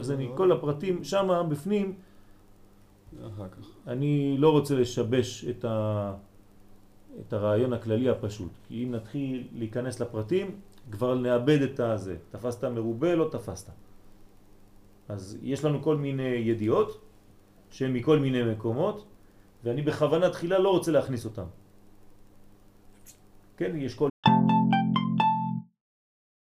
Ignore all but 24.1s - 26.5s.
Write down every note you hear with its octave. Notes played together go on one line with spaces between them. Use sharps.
C3 F3 A3 A5
A5
G5
C6
A5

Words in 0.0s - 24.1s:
זה, נ- כל הפרטים, שם בפנים. אני לא רוצה לשבש את, ה, את הרעיון הכללי הפשוט, כי אם נתחיל להיכנס לפרטים, כבר נאבד את הזה. תפסת מרובה, לא תפסת. אז יש לנו כל מיני ידיעות שהן מכל מיני מקומות, ואני בכוונה תחילה לא רוצה להכניס אותם. כן, יש כל